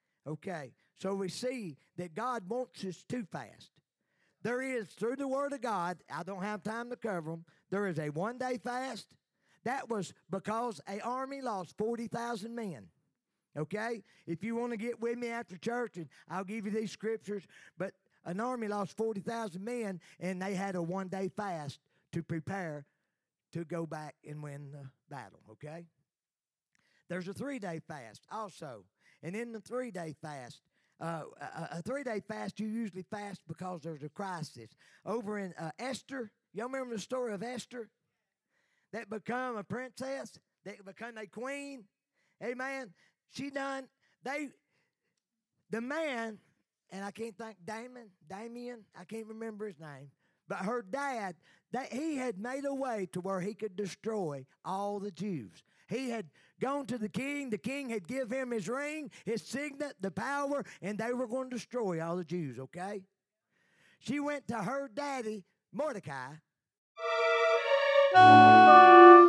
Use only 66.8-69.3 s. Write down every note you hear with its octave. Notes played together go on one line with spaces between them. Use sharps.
A#4 E5 D6
C#5 D5 A#5
A2 D4 F#4
F4 D5